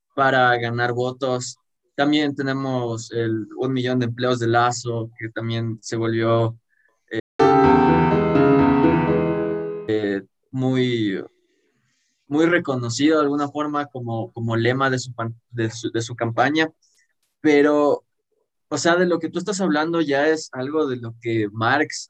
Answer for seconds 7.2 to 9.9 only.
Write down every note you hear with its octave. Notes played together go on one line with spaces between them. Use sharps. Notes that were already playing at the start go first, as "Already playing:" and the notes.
C#3 G4 A4
E2
E3
G#3
C#3
E2
E3
G#3